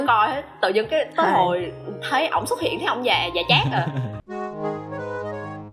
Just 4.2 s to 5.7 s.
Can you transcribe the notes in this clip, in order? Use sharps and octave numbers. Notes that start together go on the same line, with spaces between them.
G#3 F#4
D#3
G#4
G#2
C#5
G#3 B4
G#2 D#5
C#5
D#3